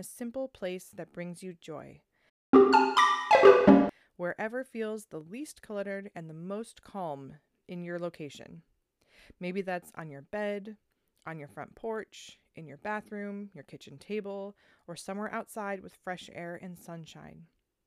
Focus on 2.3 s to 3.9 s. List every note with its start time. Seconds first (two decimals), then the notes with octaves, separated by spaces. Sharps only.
2.53 C4 F#4 G4
2.73 G#5 A5 F6
2.97 B5 D6 A#6
3.31 C5 E5 G#5
3.43 F#4 G4 B4
3.67 G3 A#3 C#4